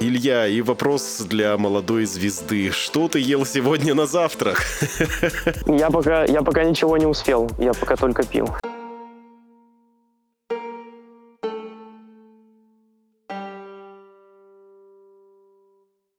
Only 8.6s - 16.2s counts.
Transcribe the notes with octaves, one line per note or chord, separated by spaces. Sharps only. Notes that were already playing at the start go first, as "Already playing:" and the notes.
A#3 A#4
A#3 A#4
A3 A4
G3 G4